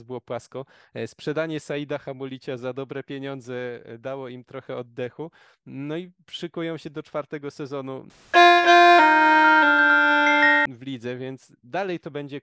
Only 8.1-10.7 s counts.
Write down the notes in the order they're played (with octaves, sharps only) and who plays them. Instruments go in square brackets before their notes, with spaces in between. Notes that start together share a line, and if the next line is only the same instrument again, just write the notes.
[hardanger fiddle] F4 [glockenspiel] G#6
[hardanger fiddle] F4 [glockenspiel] G6
[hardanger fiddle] D#4 [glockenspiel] F6
[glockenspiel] G6
F6
G6
F6
G6
[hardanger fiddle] D4 [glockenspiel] F6
[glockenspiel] G6
F6
C7
A#6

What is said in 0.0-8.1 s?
było płasko. E, sprzedanie Saida Hamulicia za dobre pieniądze e, dało im trochę oddechu, no i szykują się do czwartego sezonu